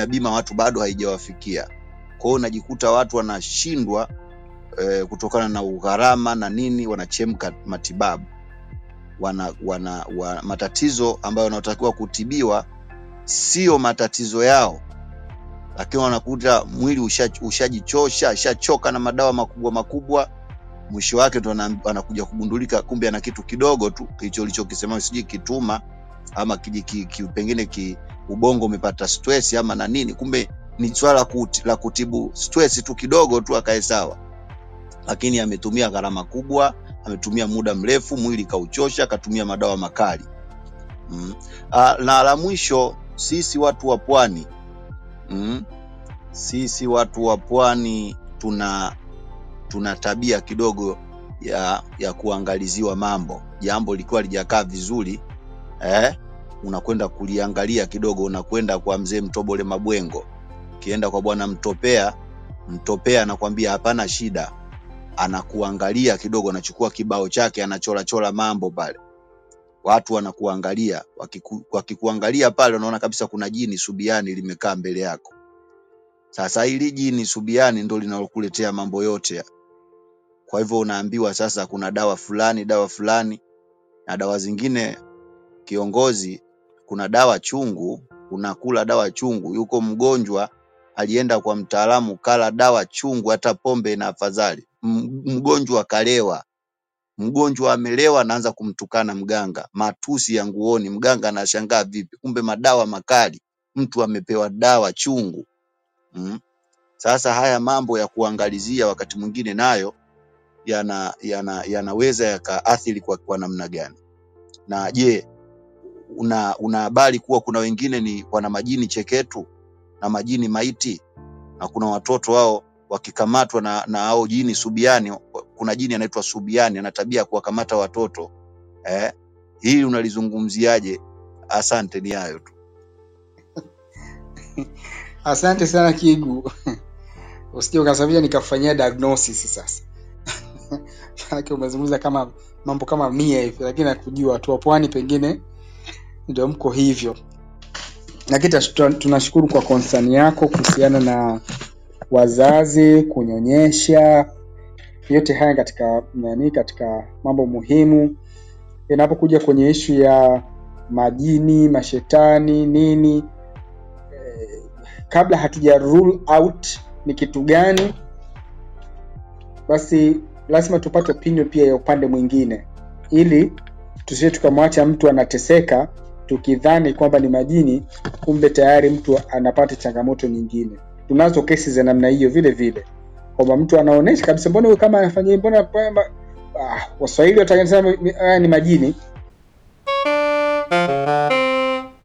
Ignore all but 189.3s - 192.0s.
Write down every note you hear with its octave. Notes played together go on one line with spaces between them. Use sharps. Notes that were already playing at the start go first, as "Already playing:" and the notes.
C#5
D4
F3
C#3
D3
C4